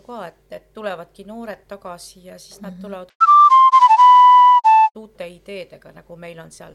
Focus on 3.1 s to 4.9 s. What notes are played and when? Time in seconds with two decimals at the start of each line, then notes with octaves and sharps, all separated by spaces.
3.21 E6
3.27 D6
3.50 C6
3.72 C6
3.81 B5
3.89 A5
3.98 B5
4.64 A5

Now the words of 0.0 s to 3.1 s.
ka, et, et tulevadki noored tagasi ja siis nad -hmm. tulevad